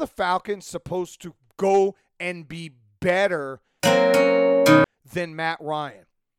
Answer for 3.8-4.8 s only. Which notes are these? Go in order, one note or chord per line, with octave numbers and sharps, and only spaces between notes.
F#3 A#3 C4
C#4
B2 D#3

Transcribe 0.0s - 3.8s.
the Falcons supposed to go and be better